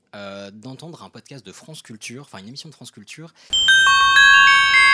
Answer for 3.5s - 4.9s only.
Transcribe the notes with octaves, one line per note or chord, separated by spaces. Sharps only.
G7
G6
C#6
C#6
G#6
F7
C#7
C7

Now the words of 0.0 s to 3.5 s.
euh, d'entendre un podcast de France Culture, enfin une émission de France Culture,